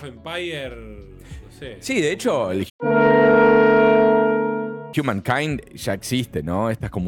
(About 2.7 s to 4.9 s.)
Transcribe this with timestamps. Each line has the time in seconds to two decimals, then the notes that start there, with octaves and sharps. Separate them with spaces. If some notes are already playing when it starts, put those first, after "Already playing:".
2.83 D3 A3 B3 A#4